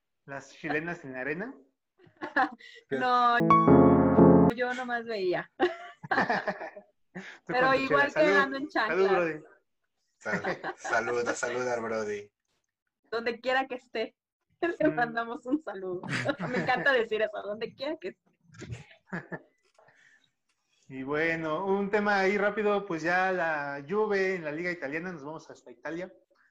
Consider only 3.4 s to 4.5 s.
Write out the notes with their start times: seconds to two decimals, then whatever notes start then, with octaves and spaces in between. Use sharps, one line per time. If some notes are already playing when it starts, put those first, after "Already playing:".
Already playing: E3 A3
3.50 C#6
3.67 F2 C#3 F3 A3
4.17 F2 C#3 F3 A3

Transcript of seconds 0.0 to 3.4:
las chilenas en la arena? no,